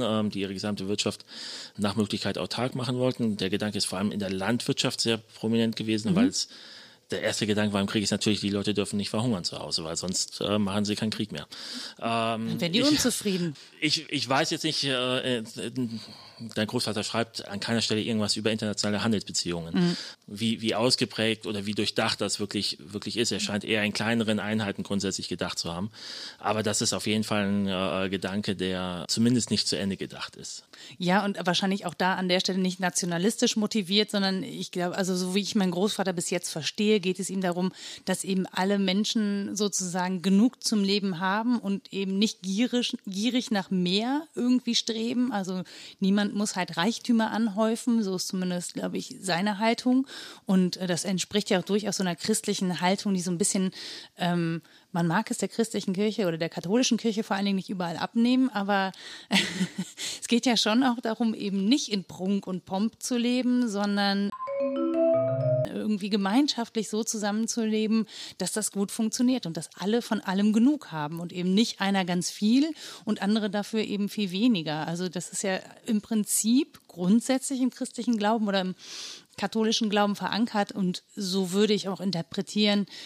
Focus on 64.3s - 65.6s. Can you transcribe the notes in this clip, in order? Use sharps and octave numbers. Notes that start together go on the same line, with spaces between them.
C6
C#5
C4
E4
E5
B2
C#3
D#5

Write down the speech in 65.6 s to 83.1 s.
irgendwie gemeinschaftlich so zusammenzuleben, dass das gut funktioniert und dass alle von allem genug haben und eben nicht einer ganz viel und andere dafür eben viel weniger. Also das ist ja im Prinzip grundsätzlich im christlichen Glauben oder im katholischen Glauben verankert und so würde ich auch interpretieren,